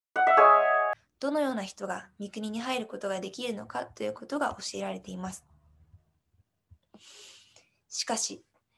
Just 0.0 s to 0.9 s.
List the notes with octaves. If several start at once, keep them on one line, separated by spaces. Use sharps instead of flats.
F#5
E5
G#3 G#4 C#5